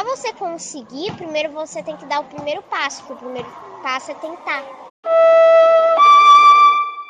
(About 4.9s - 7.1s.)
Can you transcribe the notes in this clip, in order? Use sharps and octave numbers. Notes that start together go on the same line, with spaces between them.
E5
D6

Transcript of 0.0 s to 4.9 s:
você conseguir, primeiro você tem que dar o primeiro passo, que o primeiro passo é tentar.